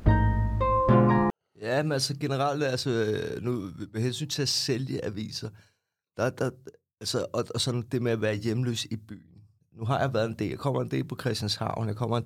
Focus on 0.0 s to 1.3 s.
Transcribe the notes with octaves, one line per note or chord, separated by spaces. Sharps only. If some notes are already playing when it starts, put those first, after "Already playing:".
A1 G#2 D#4 A#5 G6
C5
G#2 B2 D3 F4
G#5 A#5 D6